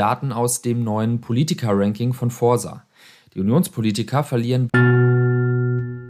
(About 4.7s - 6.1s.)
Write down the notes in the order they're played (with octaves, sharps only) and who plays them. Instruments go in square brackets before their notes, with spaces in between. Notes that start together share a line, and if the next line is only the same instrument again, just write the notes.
[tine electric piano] B2 B3 F#4 F6 A6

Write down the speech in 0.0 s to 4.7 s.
Daten aus dem neuen Politiker-Ranking von Forsa. Die Unionspolitiker verlieren